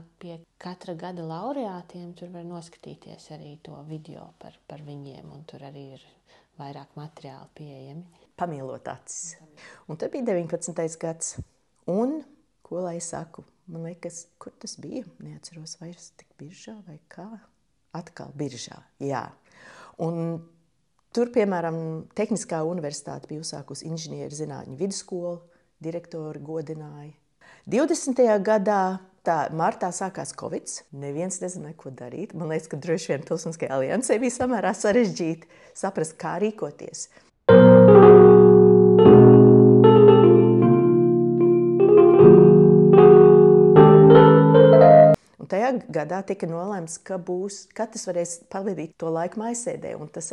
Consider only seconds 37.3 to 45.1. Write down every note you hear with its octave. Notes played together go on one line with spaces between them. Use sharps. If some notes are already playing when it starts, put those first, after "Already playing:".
A#2 F#3 B3 A#4 C5
G#4
G4
F#4 G#4
A4
B2 G#3 C4 D#4 F#4 G#4
A4
G#4
G4 A4
F4
C#3 F3 A#3 D#4 F4
F4
G4
G#4
F4 G4
G4
C3 D#3 F#3 A#3 F#4 G#4
G4
F#4 G#4
D#3 G#3 C#4 G4 A4
A#4
A4 B4
A#4 C5
E5
D#5 F5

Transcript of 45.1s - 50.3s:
Un tajā gadā tika nolēmts, ka būs, katrs varēs pavadīt to laiku maisēdē, un tas